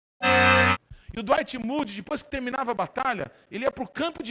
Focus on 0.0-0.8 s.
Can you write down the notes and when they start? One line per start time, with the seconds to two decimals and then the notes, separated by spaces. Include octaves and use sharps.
0.22 F#2 F#3 B3 C5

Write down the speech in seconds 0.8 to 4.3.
E o Dwight Moody, depois que terminava a batalha, ele ia para o campo de